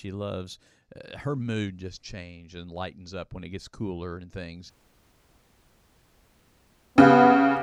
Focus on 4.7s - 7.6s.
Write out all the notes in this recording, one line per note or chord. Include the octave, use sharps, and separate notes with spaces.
C#3 B3 G4 F5 F#5